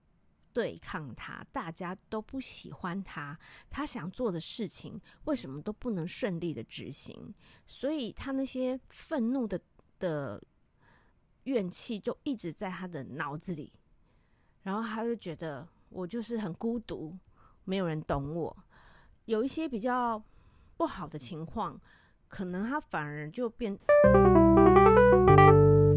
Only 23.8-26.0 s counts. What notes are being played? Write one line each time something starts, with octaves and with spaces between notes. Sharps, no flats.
D5
C2 B2 G3 C5
G4
F#4
E4
G4
F#4
G4
A4
B4
F#4
G1 G2 D3 G4
G4
A4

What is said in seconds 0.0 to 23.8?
对抗他，大家都不喜欢他，他想做的事情为什么都不能顺利的执行？所以他那些愤怒的的怨气就一直在他的脑子里，然后他就觉得我就是很孤独，没有人懂我。有一些比较不好的情况，可能他反而就变。